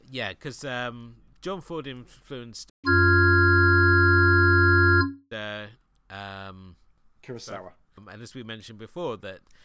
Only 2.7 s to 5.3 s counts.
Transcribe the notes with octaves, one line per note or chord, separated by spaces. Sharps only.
F#2 F4 F6 G#6